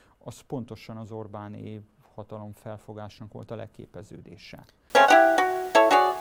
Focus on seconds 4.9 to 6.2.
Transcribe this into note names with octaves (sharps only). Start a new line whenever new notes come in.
C#3 A3 C4 C#4
E4 G4 F#5
F#4
E4 A4 C#5
F#4 G#4 C#5 D5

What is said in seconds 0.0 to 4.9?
az pontosan az Orbáni hatalom felfogásnak volt a legképeződése.